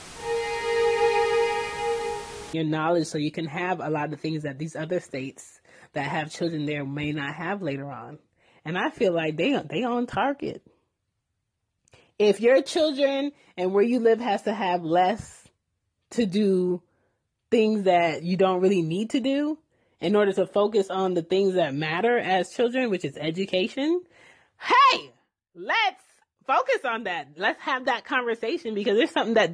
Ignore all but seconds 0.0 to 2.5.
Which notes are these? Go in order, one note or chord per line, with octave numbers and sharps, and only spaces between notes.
G#4 A#4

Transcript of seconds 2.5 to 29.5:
your knowledge so you can have a lot of things that these other states that have children there may not have later on. And I feel like they they on target. If your children and where you live has to have less to do things that you don't really need to do in order to focus on the things that matter as children, which is education. Hey, let's focus on that. Let's have that conversation because there's something that